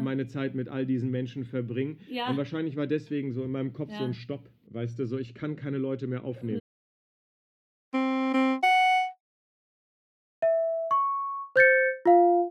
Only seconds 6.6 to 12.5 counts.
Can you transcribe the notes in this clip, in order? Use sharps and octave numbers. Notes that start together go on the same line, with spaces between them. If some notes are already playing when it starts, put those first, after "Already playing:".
C4
C4
F#5
E5
C#6
C5 G6 A6 C#7
F4 F5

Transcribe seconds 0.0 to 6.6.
meine Zeit mit all diesen Menschen verbringen. Ja. Und wahrscheinlich war deswegen so in meinem Kopf so Ja. ein Stopp, weißt du, so ich kann keine Leute mehr aufnehmen.